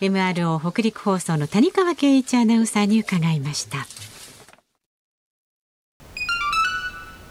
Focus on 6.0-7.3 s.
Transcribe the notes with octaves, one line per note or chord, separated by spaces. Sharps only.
D#7
F6
D6
E6
F#6